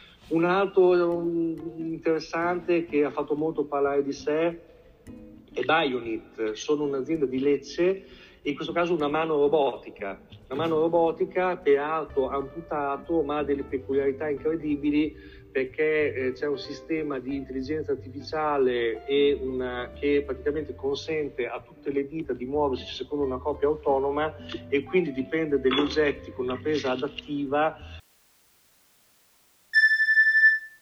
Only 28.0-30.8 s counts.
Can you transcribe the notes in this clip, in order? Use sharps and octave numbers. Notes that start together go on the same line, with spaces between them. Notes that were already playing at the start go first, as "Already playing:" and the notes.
A6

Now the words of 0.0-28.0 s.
Un altro um, interessante che ha fatto molto parlare di sé è Bionit, sono un'azienda di Lecce in questo caso una mano robotica, una mano robotica per arto amputato ma ha delle peculiarità incredibili perché eh, c'è un sistema di intelligenza artificiale una, che praticamente consente a tutte le dita di muoversi secondo una coppia autonoma e quindi dipende dagli oggetti con una presa adattiva